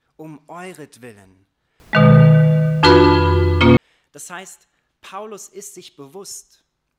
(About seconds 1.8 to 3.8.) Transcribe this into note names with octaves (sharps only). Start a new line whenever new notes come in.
B2 D#3 G#3
F2 D4 F4 F#4 B4 B5
B2 A#3 C#4 F4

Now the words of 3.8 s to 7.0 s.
Das heißt, Paulus ist sich bewusst,